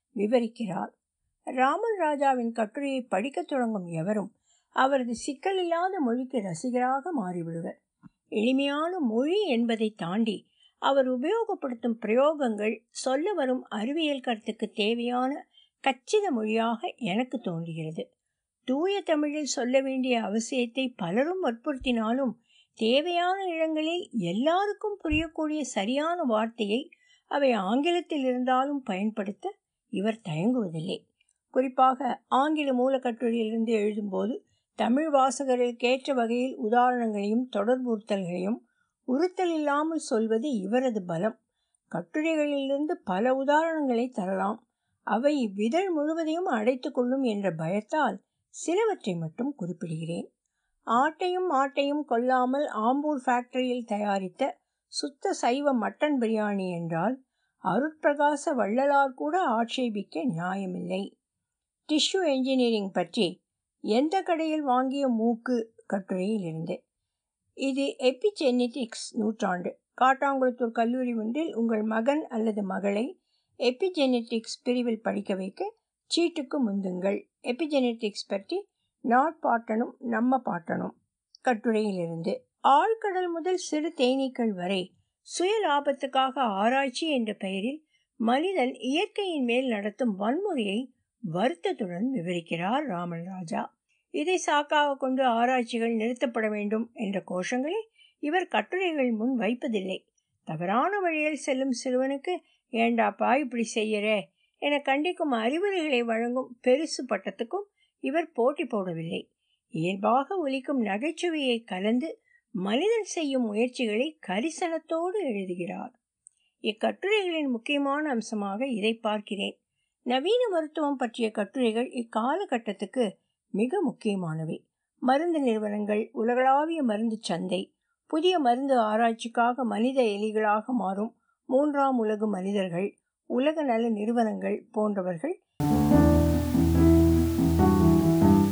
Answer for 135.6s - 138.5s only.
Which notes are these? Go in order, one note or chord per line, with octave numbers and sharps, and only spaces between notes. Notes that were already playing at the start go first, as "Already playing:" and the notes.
Already playing: D3
D2
E2 D4
B2
B2
E2
E2 E4
B2
B2
E2
G2 F#4
E3
E3
G2